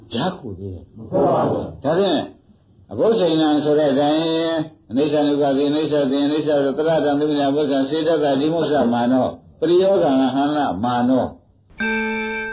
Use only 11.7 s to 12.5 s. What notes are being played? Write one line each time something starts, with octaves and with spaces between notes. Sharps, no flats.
A3 A4 G6 D7 E7